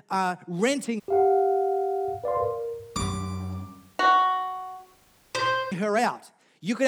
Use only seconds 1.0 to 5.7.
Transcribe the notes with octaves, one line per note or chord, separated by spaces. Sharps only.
G4 F5 F#5
B4 D5 F5 C6
A#4
F#2 G3 D6
F#4
C5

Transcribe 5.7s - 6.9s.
her out. You could